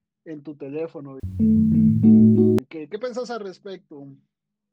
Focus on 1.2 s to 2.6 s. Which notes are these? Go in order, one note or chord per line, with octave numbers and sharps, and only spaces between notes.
F#2
D#3 A3
F#2
D#3 A3
A2
A3 D#4 F#4
A2
A3 D#4 F#4